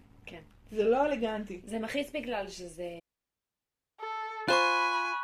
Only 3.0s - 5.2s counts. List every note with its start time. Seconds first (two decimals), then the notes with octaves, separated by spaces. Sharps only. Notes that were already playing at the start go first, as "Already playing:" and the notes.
4.00 A4
4.48 F4 C5 G#5 B5 C#6 F#6